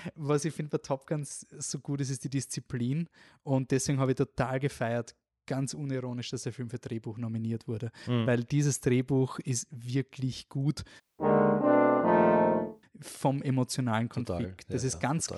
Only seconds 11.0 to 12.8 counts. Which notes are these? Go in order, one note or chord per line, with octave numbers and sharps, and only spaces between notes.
D#2 D3 D#3 G#3
B2 A3 C4 D4
A#1 D#2 F3 A3 C4 D#4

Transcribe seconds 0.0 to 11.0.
was ich finde bei Top Gun so gut ist, ist die Disziplin und deswegen habe ich total gefeiert, ganz unironisch, dass der Film für Drehbuch nominiert wurde, mhm. weil dieses Drehbuch ist wirklich gut